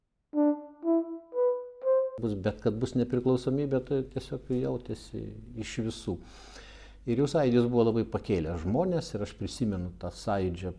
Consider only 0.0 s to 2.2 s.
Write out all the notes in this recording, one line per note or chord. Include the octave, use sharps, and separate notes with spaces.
D4
E4
B4
C5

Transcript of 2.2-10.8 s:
bus, bet kad bus nepriklausomybė, tai tiesiog jautėsi iš visų. Ir jų sąjūdis buvo labai pakėlęs žmonės ir aš prisimenu tą sąjūdžio